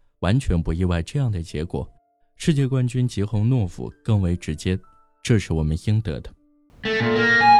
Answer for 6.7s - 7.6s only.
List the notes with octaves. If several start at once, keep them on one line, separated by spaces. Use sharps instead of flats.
A3
A#2
A#3
G#5